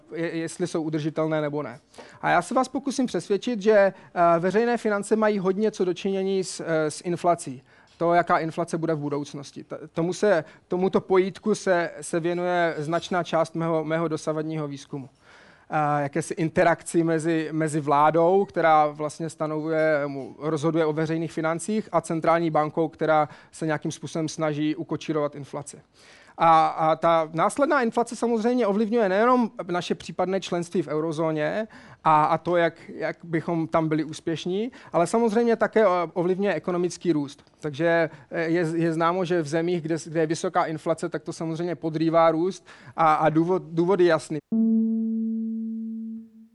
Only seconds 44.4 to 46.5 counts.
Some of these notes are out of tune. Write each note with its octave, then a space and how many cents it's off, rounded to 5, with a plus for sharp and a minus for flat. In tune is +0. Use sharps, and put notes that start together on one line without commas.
A3 +30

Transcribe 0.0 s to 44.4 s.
je, jestli jsou udržitelné nebo ne. A já se vás pokusím přesvědčit, že uh, veřejné finance mají hodně co dočinění s, uh, s inflací to, jaká inflace bude v budoucnosti. Tomu se, tomuto pojítku se, se věnuje značná část mého, mého dosavadního výzkumu. Jakési interakci mezi, mezi vládou, která vlastně stanovuje, rozhoduje o veřejných financích a centrální bankou, která se nějakým způsobem snaží ukočírovat inflaci. A, a ta následná inflace samozřejmě ovlivňuje nejenom naše případné členství v eurozóně a, a to, jak, jak bychom tam byli úspěšní, ale samozřejmě také ovlivňuje ekonomický růst. Takže eh, je, je známo, že v zemích, kde, kde je vysoká inflace, tak to samozřejmě podrývá růst a, a důvod, důvod je jasný.